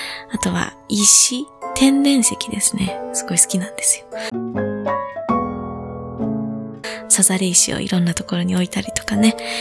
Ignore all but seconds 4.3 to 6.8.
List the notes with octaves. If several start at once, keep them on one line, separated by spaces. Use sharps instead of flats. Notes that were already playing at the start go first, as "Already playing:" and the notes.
A#2 F#4
G#1 G#3 C5 G#6
C#5 D5 B5 C#6 A#6
E5
E1 B1 B4 F5 C#6
A2 C#3 A3 G#4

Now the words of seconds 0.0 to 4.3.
あとは石天然石ですね。すごい好きなんですよ。